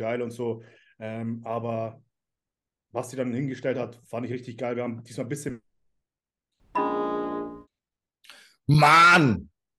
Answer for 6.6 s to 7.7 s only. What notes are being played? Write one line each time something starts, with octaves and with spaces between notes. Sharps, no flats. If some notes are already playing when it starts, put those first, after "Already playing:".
A#1 G#3 C#4 D#4 B5